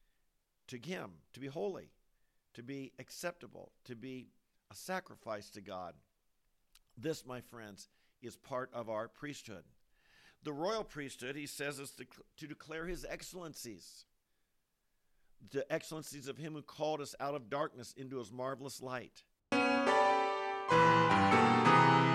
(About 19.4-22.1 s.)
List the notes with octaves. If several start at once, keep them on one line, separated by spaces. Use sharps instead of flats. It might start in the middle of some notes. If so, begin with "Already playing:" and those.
B3 C#4
G4 A4 D5 G5 B5 A6
A#1 E3 B4 B5 C6
G2 G5
B2 A#3 G4 A4 E6 C#7
C3 E3 G#4 B4 A#5 D#6